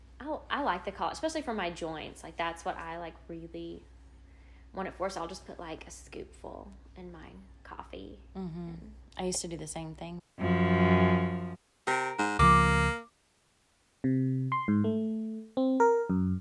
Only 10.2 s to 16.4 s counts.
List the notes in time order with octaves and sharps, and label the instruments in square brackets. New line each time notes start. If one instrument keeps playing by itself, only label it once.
[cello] F#2 F3
[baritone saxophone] C3 [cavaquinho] A#4
[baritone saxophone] G#2
[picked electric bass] C#2 F3 [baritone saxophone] A#3 [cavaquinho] D6
[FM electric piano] C3
C6
G#2
A3
C4
A#4
F#2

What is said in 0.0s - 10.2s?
Oh, I like the collagen, especially for my joints. Like that's what I like really want it for. So I'll just put like a scoopful in my coffee. I used to do the same thing.